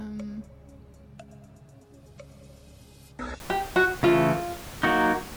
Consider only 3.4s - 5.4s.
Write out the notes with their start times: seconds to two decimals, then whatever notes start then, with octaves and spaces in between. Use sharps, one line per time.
3.50 G4
3.76 F#4
4.03 C#3 E3 A3 F4
4.83 F#3 A#3 D#4 F#4